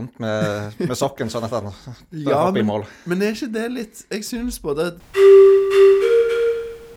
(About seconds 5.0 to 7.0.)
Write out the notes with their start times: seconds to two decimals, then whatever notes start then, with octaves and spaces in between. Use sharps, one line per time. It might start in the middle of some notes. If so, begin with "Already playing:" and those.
5.15 G4
5.72 G4
6.01 A#4
6.29 A#4